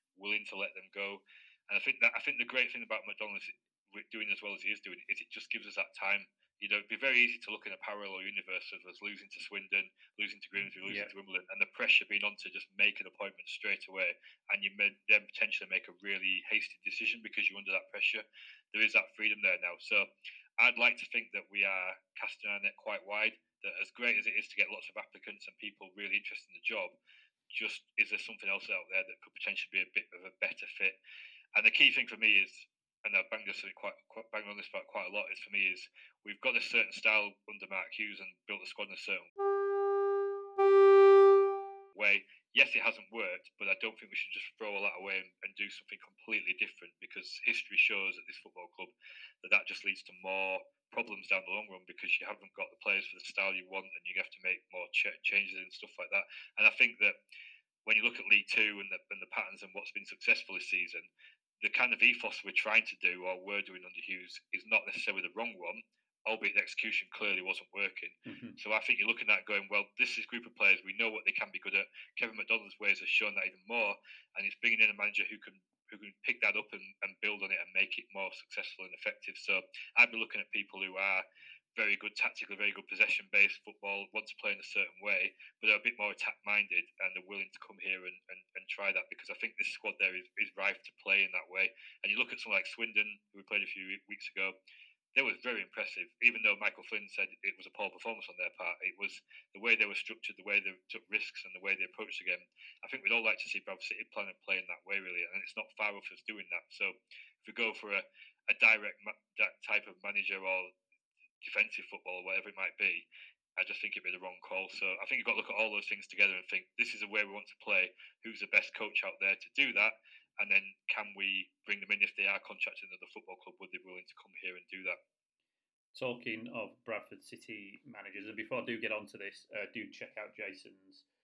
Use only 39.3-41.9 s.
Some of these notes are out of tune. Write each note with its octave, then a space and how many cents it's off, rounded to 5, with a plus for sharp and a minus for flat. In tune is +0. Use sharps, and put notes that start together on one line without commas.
G4 +25
G4 +5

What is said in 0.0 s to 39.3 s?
willing to let them go? And I think that I think the great thing about McDonald's doing as well as he is doing is it just gives us that time you know, it'd be very easy to look in a parallel universe of us losing to Swindon, losing to Grimsby, losing yeah. to Wimbledon, and the pressure being on to just make an appointment straight away, and you may then potentially make a really hasty decision because you're under that pressure. There is that freedom there now. So I'd like to think that we are casting our net quite wide. That as great as it is to get lots of applicants and people really interested in the job, just is there something else out there that could potentially be a bit of a better fit? And the key thing for me is and I've banged this quite, quite banged on this about quite a lot is for me is we've got a certain style under Mark Hughes and built the squad in a certain